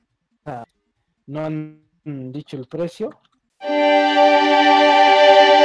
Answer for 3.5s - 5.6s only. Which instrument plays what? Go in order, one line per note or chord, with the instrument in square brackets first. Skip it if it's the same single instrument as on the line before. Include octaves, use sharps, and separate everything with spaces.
[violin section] D4 G4 D5 G5